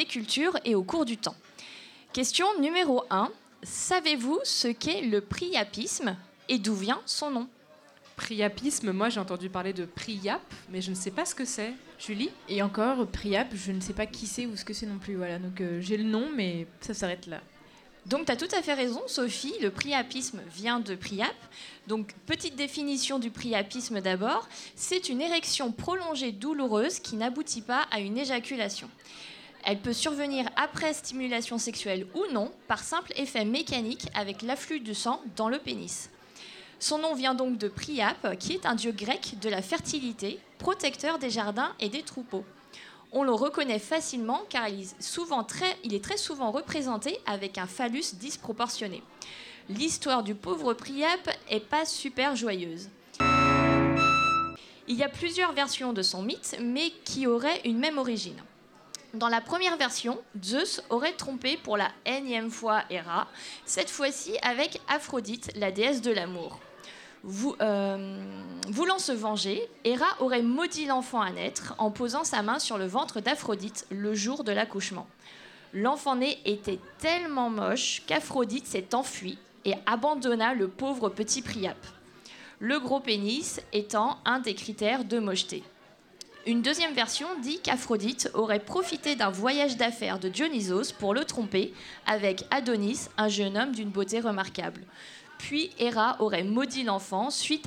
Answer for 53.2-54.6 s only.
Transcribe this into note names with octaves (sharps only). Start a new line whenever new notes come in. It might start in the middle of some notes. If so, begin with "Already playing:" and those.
Already playing: E2 C#3 E3 E6
E6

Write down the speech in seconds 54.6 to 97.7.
Il y a plusieurs versions de son mythe, mais qui auraient une même origine. Dans la première version, Zeus aurait trompé pour la énième fois Héra, cette fois-ci avec Aphrodite, la déesse de l'amour. Euh, voulant se venger, Héra aurait maudit l'enfant à naître en posant sa main sur le ventre d'Aphrodite le jour de l'accouchement. L'enfant né était tellement moche qu'Aphrodite s'est enfuie et abandonna le pauvre petit Priap. Le gros pénis étant un des critères de mocheté. Une deuxième version dit qu'Aphrodite aurait profité d'un voyage d'affaires de Dionysos pour le tromper avec Adonis, un jeune homme d'une beauté remarquable. Puis Héra aurait maudit l'enfant suite